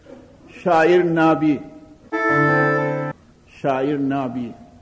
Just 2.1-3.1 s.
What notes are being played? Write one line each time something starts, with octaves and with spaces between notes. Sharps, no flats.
E4 A4
D3
C4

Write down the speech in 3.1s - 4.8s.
şair Nabi,